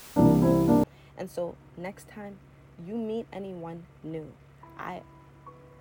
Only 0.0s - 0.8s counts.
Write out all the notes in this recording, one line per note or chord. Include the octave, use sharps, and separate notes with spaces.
C2 C3 E3 A#3 D4
C4 E4
A#3 D4